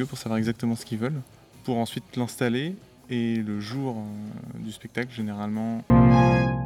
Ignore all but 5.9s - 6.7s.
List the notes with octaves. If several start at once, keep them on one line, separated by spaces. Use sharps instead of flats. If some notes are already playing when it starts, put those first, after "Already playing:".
Already playing: C2 A#2 F3
G#5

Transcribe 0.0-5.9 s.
eux pour savoir exactement ce qu'ils veulent, pour ensuite l'installer. Et le jour euh, du spectacle, généralement,